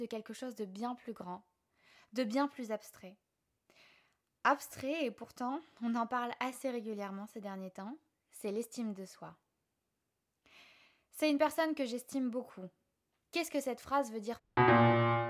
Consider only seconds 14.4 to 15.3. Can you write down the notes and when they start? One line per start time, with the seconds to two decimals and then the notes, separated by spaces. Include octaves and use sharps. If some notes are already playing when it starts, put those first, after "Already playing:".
14.57 B2
14.68 A#2